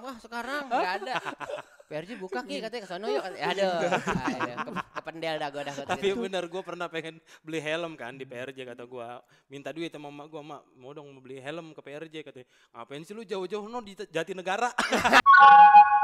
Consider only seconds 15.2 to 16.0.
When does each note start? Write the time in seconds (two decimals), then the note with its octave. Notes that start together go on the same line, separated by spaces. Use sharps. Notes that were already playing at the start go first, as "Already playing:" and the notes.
15.25 C#6
15.32 F#6
15.39 G#5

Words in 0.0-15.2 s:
Wah, sekarang enggak ada. PRJ buka Ki katanya ke sono yuk. Ya, aduh. Aduh, ke, kependel dah gue dah. gua Tapi gitu. bener gue pernah pengen beli helm kan di PRJ kata gue minta duit sama mak gue mak mau dong beli helm ke PRJ katanya ngapain sih lu jauh-jauh no di Jatinegara